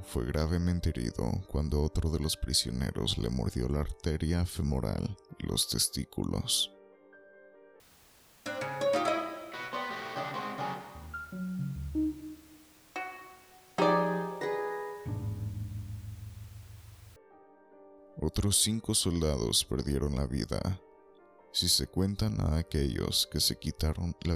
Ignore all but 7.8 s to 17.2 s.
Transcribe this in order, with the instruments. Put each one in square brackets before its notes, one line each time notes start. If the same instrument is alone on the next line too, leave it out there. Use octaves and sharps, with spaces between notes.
[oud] C4 D4
C#3
C#5
D#4 F4 G4
E4 D#5
[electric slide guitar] F#4 B4
[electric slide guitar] B3 [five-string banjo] C5 D5 G5
[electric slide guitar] A3 F#4 G4
[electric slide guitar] C#3 D4 [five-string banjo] G4 D#5 F5
[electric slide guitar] G#3 C4 [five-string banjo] F#4 C5 F#5
[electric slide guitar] C#3 F#3 [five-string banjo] G3 D4 G#4
[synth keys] D#2
F6
F#3
C#3
D2
D#4
[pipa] F#4
[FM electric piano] F3 C5 G#6 [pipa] D#4 D5 [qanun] G4 G#4 G#5
[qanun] G#4 B4 [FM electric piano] A#6
[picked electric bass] E1 A1 G#2 D4